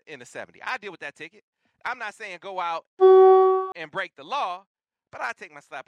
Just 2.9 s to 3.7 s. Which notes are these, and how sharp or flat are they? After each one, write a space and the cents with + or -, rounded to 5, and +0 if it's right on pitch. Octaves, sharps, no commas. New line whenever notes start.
F#4 +40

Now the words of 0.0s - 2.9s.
in the 70. I deal with that ticket. I'm not saying go out